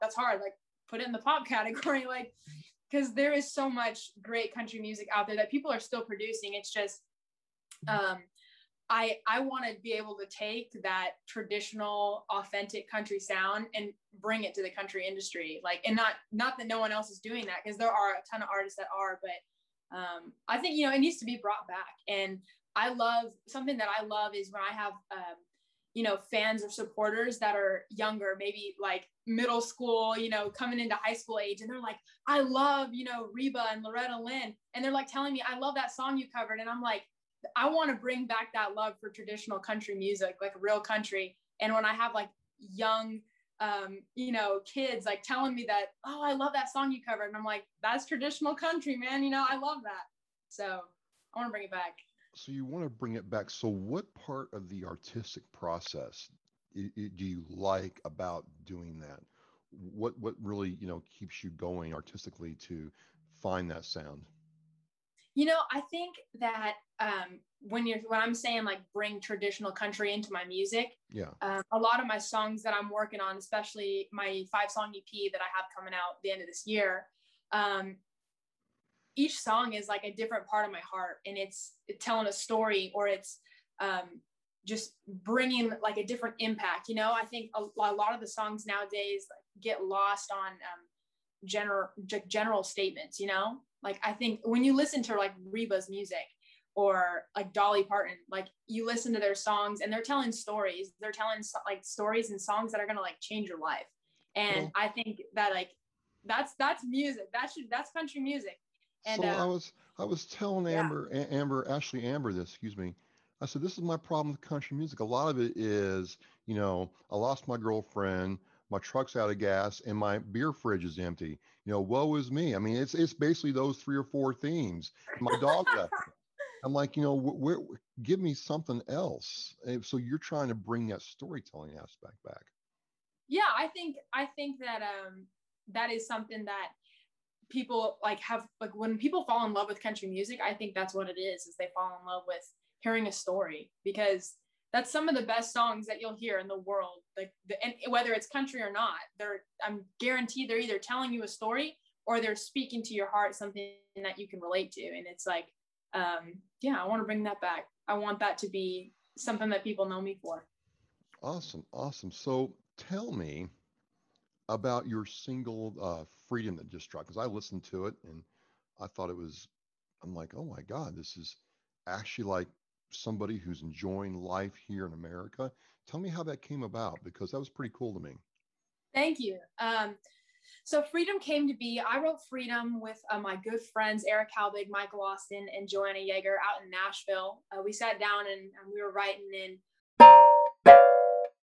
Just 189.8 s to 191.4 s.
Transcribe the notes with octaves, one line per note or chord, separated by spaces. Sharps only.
C5 D5 A#5
B4 C#5 D5 F5